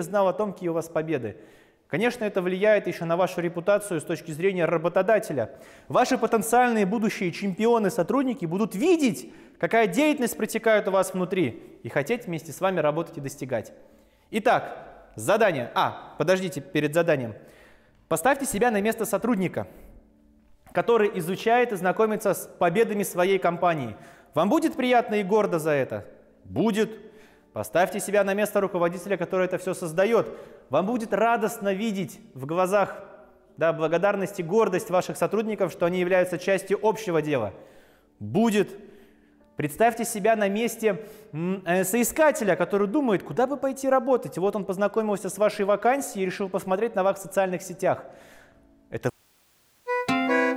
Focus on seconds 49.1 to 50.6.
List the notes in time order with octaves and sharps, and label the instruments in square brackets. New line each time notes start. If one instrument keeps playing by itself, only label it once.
[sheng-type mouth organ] B4
[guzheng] C4 [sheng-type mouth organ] F5
[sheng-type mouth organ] E4 B4 C#5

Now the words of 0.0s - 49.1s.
знал о том, какие у вас победы. Конечно, это влияет еще на вашу репутацию с точки зрения работодателя. Ваши потенциальные будущие чемпионы-сотрудники будут видеть, какая деятельность протекает у вас внутри, и хотеть вместе с вами работать и достигать. Итак, задание. А, подождите, перед заданием. Поставьте себя на место сотрудника, который изучает и знакомится с победами своей компании. Вам будет приятно и гордо за это? Будет. Поставьте себя на место руководителя, который это все создает. Вам будет радостно видеть в глазах да, благодарность и гордость ваших сотрудников, что они являются частью общего дела. Будет. Представьте себя на месте э, соискателя, который думает, куда бы пойти работать. И вот он познакомился с вашей вакансией и решил посмотреть на вас в социальных сетях. Это